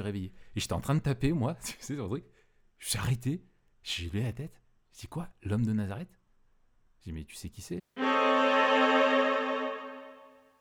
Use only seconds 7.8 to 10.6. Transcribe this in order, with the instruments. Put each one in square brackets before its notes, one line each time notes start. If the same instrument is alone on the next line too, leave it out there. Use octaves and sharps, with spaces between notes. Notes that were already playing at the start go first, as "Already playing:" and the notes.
[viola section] C4 A4 C#5 D#5